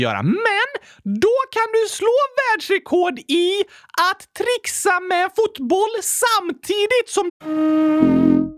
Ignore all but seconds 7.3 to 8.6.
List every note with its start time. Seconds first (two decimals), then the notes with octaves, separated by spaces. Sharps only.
7.46 D#4
8.01 F1